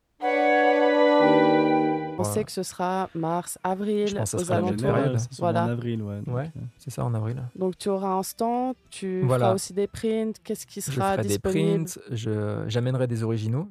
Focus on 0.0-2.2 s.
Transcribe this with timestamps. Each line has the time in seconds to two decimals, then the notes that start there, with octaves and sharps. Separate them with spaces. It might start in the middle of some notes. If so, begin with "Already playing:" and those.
0.22 D4 B4 C#5 F#5
1.21 D#2 G5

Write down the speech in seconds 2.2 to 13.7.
on euh, sait que ce sera mars, avril, Je pense que ça aux sera même alentours. période. C'est Voilà. en avril, ouais. donc, Ouais. euh, C'est ça en avril. Donc, tu auras un stand, tu Voilà. feras aussi des prints. Qu'est-ce qui Je sera ferai des prints, je- j'amènerai des originaux.